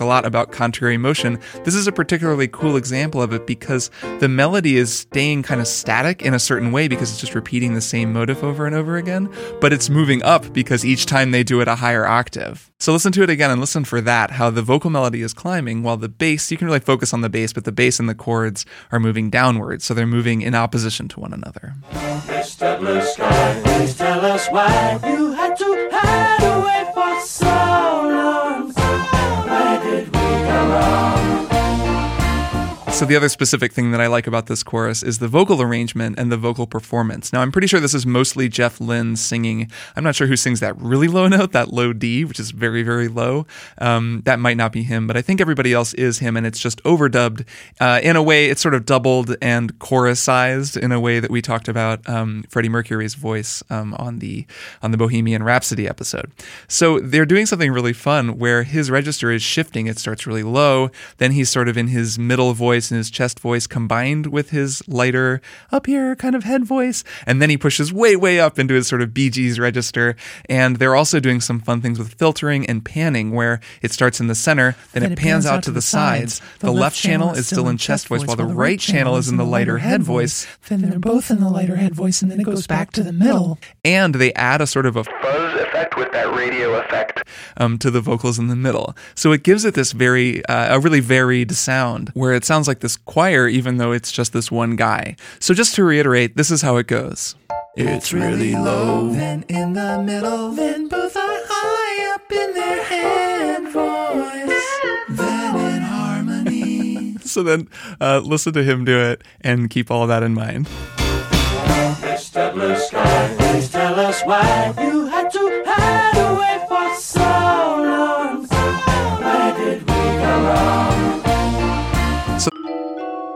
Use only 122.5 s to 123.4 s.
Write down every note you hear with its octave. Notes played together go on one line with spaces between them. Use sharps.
D#4 E4
B4 D5 E5 F#5 A5
F#4 C5 E5 F#5 C#6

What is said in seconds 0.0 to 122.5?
lot about contrary motion. This is a particularly cool example of it because the melody is staying kind of static in a certain way because it's just repeating the same motif over and over again, but it's moving up because each time they do it a higher octave. So listen to it again and listen for that how the vocal melody is climbing while the bass, you can really focus on the bass, but the bass and the chords are moving downward. So they're moving in opposition to one another. So the other specific thing that I like about this chorus is the vocal arrangement and the vocal performance. Now I'm pretty sure this is mostly Jeff Lynne singing. I'm not sure who sings that really low note, that low D, which is very very low. Um, that might not be him, but I think everybody else is him, and it's just overdubbed uh, in a way. It's sort of doubled and chorusized in a way that we talked about um, Freddie Mercury's voice um, on the on the Bohemian Rhapsody episode. So they're doing something really fun where his register is shifting. It starts really low, then he's sort of in his middle voice and his chest voice combined with his lighter up here kind of head voice, and then he pushes way way up into his sort of Bee Gees register. And they're also doing some fun things with filtering and panning, where it starts in the center, then, it, pans, out to the sides. The, left channel is still in chest voice, while the right channel is in the lighter head voice. Then they're both in the lighter head voice, and then it goes back to the middle. and they add a sort of a fuzz effect with that radio effect um, to the vocals in the middle. So it gives it this very, uh, a really varied sound where it sounds like this choir, even though it's just this one guy. So just to reiterate, this is how it goes. It's really low. Then in the middle, then both are high up in their head voice. Then in harmony. So then uh, listen to him do it and keep all of that in mind. Mr. Blue Sky, please tell us why you so